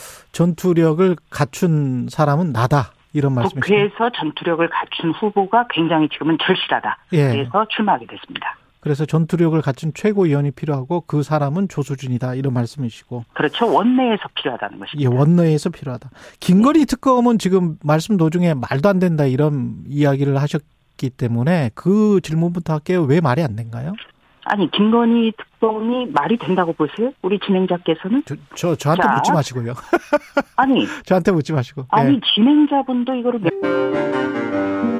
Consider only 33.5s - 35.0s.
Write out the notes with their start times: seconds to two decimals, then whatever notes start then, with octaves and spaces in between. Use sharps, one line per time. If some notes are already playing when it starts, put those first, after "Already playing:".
Already playing: G4
33.62 C3 F3 D4
33.92 A#2 D3 D4
34.12 C3
34.22 D4
34.33 A#2
34.52 G2 D4
34.82 A#3